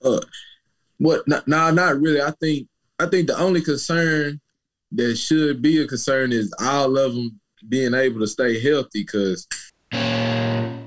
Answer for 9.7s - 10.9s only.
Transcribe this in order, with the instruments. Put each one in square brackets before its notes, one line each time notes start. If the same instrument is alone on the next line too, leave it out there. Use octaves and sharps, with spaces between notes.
[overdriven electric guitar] A#2 C#4